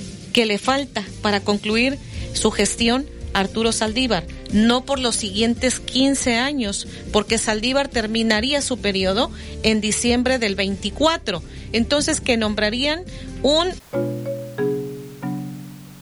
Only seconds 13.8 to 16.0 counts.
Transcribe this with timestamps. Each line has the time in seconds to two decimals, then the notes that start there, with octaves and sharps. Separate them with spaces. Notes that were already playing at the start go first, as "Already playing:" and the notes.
13.93 B2 G#3 B3 D4 F4 C#5
14.26 C#5
14.58 C#3 F#3 B3 D4 G#4
15.22 C#3 F#3 B3 D4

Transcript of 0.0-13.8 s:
que le falta para concluir su gestión Arturo Saldívar, no por los siguientes 15 años, porque Saldívar terminaría su periodo en diciembre del 24. Entonces, que nombrarían un